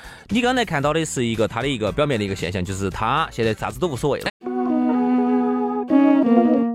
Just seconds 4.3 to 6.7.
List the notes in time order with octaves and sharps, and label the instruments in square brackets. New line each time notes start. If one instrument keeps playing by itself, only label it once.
[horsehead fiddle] B3 [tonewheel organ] F#4
[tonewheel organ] F4
D#4
A#4
G#4
G#4
[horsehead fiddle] C#4 [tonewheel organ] D#4
[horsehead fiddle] A#3 [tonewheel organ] B3
[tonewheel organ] F4
D#4
C#4